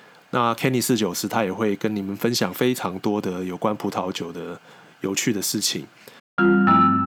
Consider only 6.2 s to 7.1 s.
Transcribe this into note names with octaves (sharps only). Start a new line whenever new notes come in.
E3 G3 C4 F4 F6
G2 F3 A3 C4 E4 E6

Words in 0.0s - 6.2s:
那 Kenny 四九师他也会跟你们分享非常多的有关葡萄酒的 有趣的事情。